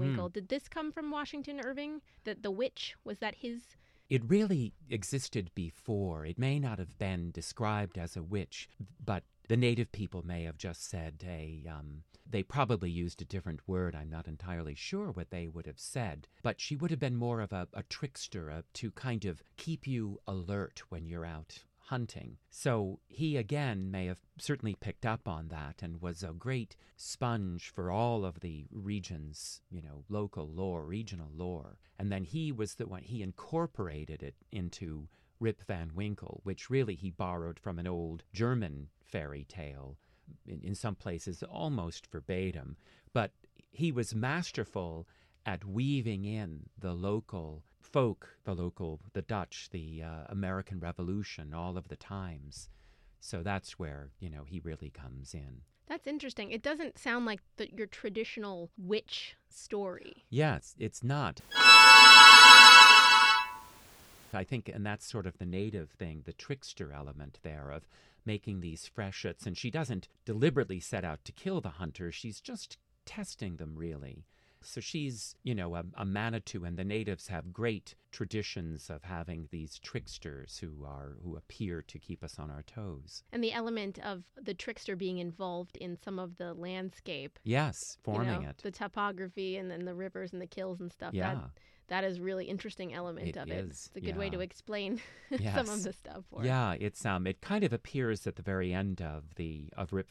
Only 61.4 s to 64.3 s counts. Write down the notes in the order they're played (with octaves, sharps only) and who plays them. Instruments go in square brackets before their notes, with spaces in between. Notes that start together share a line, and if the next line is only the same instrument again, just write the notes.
[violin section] A5 B5 C#6 E6 F#6 G#6